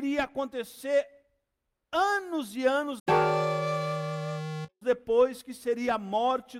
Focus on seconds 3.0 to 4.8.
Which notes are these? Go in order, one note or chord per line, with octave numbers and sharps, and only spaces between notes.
D#3 F#4 G#4 A#4 C#5 D5 G5 A5